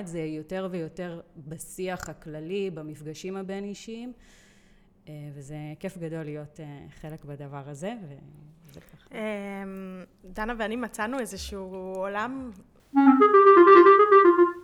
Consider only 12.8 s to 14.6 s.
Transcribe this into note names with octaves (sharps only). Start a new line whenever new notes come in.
C#4
C4
G#4
G4
G4
F4
G4
F4
G4
G#4
G4
F4
F4